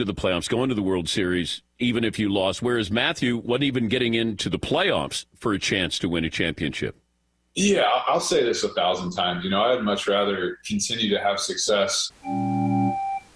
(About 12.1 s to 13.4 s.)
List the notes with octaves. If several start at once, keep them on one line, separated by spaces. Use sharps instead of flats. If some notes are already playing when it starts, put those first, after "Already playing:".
A#2 G3 C#4 G5
G5